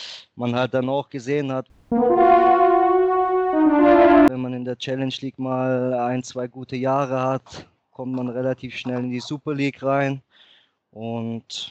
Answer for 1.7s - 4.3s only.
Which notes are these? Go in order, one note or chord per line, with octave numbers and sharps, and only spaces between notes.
A#3
B3
F4
F#4
F4
F#4
D#4
D4
F4
E4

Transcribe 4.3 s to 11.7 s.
wenn man in der Challenge League mal ein, zwei gute Jahre hat, kommt man relativ schnell in die Super League rein. Und